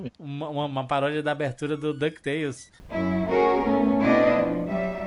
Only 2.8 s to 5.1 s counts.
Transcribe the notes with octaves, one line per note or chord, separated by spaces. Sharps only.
F#2 E4
A3 C#4 F#4 G#4 A#4
A2 A3 B3 C#4
B2 A3 C4 D4 E4 D#5
F3
F#3 G3 E5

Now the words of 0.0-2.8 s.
Uma, uma, paródia da abertura do DuckTales.